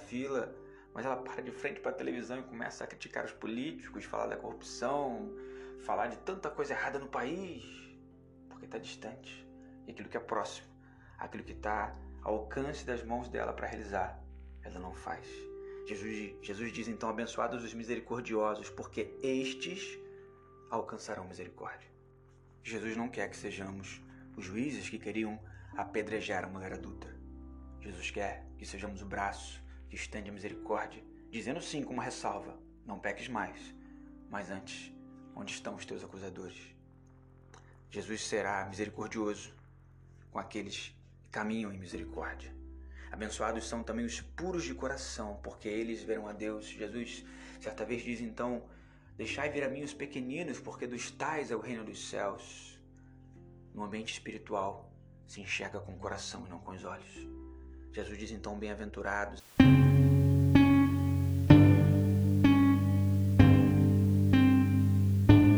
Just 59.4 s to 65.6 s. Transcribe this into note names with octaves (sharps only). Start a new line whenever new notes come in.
F#2 C#3 C4
C#4
G2 D3 D4
C#4
G2 D3 C4
C4
G#2 D4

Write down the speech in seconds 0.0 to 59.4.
fila mas ela para de frente para a televisão e começa a criticar os políticos, falar da corrupção, falar de tanta coisa errada no país, porque está distante. E aquilo que é próximo, aquilo que está ao alcance das mãos dela para realizar, ela não faz. Jesus, Jesus diz então: Abençoados os misericordiosos, porque estes alcançarão misericórdia. Jesus não quer que sejamos os juízes que queriam apedrejar a mulher adulta. Jesus quer que sejamos o braço que estende a misericórdia, dizendo sim com uma ressalva: não peques mais. Mas antes, onde estão os teus acusadores? Jesus será misericordioso com aqueles que caminham em misericórdia. Abençoados são também os puros de coração, porque eles verão a Deus. Jesus certa vez diz então: Deixai vir a mim os pequeninos, porque dos tais é o reino dos céus. No ambiente espiritual, se enxerga com o coração e não com os olhos. Jesus diz então: Bem-aventurados,